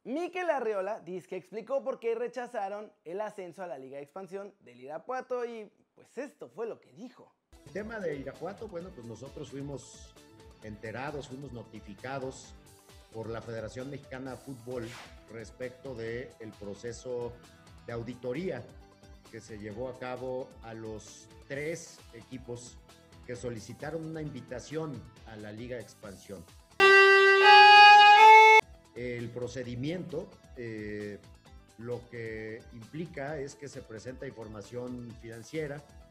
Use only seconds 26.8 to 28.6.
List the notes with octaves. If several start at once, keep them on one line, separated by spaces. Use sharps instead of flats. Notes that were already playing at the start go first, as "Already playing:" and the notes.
Already playing: G4
G#4
A4